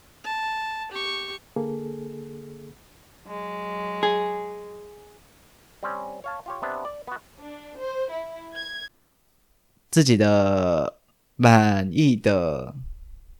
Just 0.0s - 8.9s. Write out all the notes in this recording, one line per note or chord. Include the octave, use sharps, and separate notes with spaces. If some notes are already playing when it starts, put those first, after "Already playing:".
A5
G4 C#6
D3 A#3 G#4 A4
F#3 G#3
G#4
G3 C4 C#4
C#5 F5 A5
F4 G4 C#5
C3 B3 D4
D5
B3 F#4
D4
C5
E4
G#6